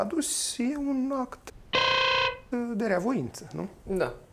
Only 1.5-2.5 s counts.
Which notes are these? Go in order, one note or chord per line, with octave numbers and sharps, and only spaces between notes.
B4 C5